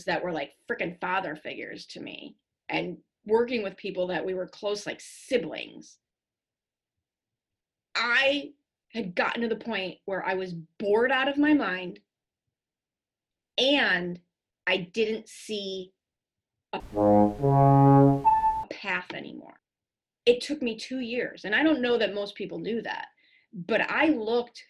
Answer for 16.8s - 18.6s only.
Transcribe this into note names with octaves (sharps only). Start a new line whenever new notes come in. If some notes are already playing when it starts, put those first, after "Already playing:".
G#2
C#3
A5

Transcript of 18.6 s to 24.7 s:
path anymore. It took me two years. And I don't know that most people knew that but I looked